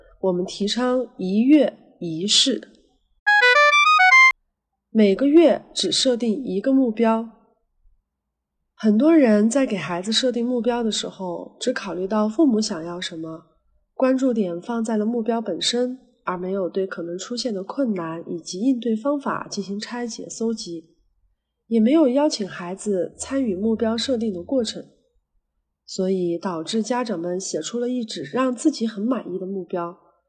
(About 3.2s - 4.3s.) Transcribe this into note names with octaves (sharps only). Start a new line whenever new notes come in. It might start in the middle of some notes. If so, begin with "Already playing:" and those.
G#5
B4
D5
D6
D#6
F#5
C6